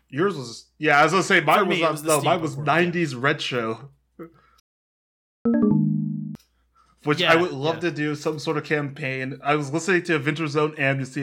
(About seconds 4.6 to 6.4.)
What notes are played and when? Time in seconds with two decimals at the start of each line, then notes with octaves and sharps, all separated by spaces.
5.45 A#3
5.54 D4
5.62 G#3
5.71 D#3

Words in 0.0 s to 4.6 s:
yours was yeah. I was gonna say mine was, me, not, was no, mine was world, yeah. '90s retro.